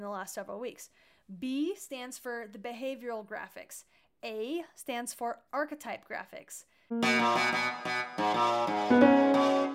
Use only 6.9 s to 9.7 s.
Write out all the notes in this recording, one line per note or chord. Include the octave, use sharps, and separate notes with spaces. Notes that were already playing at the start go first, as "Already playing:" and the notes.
Already playing: A#3
B2
A#2
B2
B2
B2
G#2
A#2
G#2
B3
G#2 C#4
B2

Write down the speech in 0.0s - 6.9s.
the last several weeks. B stands for the behavioral graphics. A stands for archetype graphics.